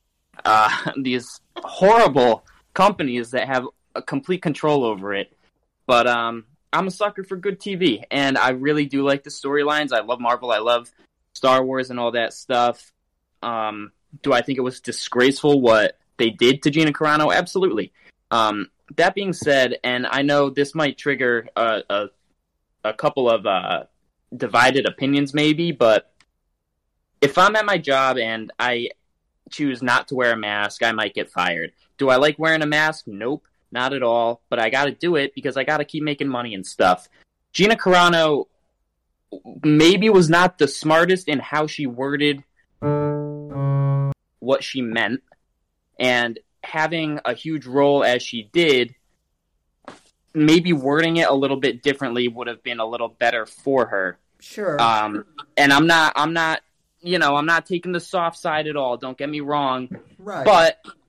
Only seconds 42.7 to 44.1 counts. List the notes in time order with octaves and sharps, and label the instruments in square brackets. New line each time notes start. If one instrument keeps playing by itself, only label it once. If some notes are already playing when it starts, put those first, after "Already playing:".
[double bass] D3
C#3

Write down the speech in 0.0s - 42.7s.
uh, these horrible companies that have a complete control over it. But um, I'm a sucker for good TV, and I really do like the storylines. I love Marvel. I love Star Wars and all that stuff. Um, do I think it was disgraceful what they did to Gina Carano? Absolutely. Um, that being said, and I know this might trigger a, a, couple of uh, divided opinions, maybe, but if I'm at my job and I choose not to wear a mask, I might get fired. Do I like wearing a mask? Nope, not at all. But I got to do it because I got to keep making money and stuff. Gina Carano maybe was not the smartest in how she worded